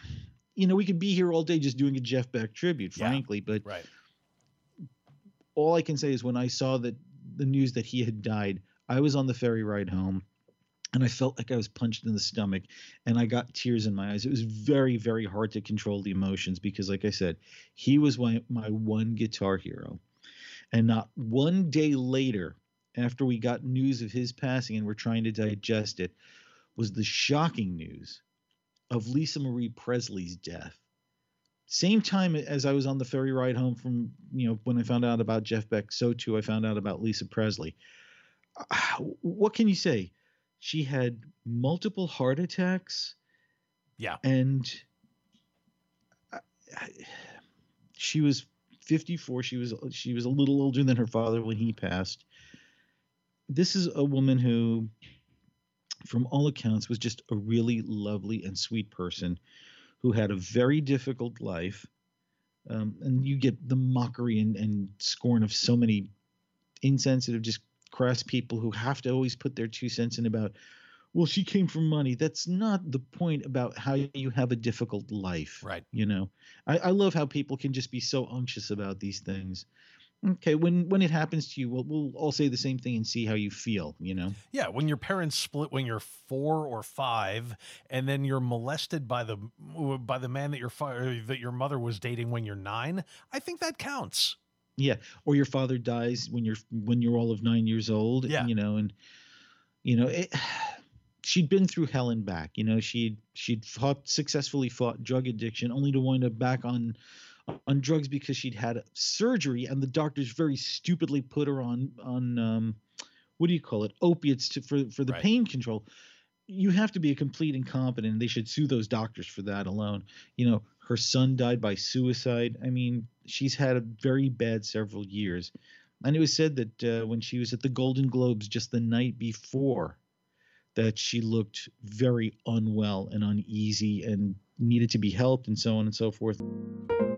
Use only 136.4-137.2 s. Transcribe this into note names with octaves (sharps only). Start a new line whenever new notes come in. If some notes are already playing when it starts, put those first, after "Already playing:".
Already playing: G#2 F3 A#3
A#4
A#2 G#3 C5